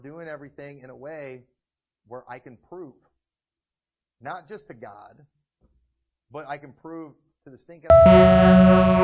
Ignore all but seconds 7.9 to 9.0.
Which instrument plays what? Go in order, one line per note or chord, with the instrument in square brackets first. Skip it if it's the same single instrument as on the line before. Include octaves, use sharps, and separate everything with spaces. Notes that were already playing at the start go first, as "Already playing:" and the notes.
Already playing: [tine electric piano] E5
[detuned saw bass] F#3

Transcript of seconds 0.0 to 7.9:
doing everything in a way where I can prove, not just to God, but I can prove to the stinking